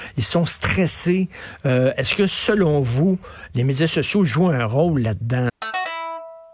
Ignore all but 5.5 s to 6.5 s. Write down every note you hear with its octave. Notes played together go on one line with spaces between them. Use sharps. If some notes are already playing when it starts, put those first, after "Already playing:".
A3
F#4
E4